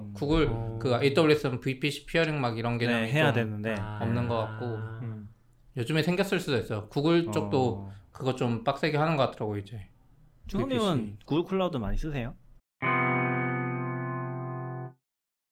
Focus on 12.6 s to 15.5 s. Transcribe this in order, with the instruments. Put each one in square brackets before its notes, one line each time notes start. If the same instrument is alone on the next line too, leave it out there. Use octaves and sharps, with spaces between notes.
[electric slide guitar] C3 F3 B3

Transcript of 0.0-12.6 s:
음. 구글 어. 그 AWS는 VPC peering 막 이런 개념이 네, 해야 좀 되는데 아. 없는 것 같고. 음. 요즘에 생겼을 수도 있어요. 구글 쪽도 어... 그거 좀 빡세게 하는 것 같더라고 이제. 주호님은 Google Cloud 많이 쓰세요?